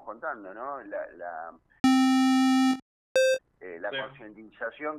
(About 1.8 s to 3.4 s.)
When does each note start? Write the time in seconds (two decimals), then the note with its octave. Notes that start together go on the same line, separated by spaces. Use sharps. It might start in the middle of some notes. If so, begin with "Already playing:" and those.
1.84 C4
3.16 C5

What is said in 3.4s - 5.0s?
eh, la concientización